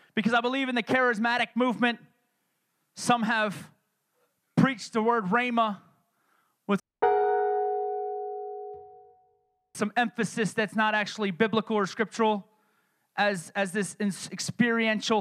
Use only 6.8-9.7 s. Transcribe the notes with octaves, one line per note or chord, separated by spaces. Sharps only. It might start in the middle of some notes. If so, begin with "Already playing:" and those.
G#4 A#4 F#5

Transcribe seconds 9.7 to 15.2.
some emphasis that's not actually biblical or scriptural as, as this experiential